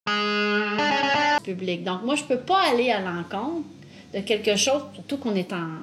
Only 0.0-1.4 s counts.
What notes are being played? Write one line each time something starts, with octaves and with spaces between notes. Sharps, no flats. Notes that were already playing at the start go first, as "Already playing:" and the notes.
G#3
D4
C#4
C#4
D4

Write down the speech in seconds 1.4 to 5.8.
public. Donc, moi, je ne peux pas aller à l'encontre de quelque chose, surtout qu'on est en,